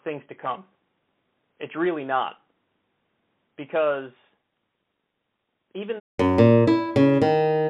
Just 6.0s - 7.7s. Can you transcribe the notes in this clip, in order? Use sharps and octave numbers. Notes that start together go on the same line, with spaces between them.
F#2
A#2
E4
C#3
D#3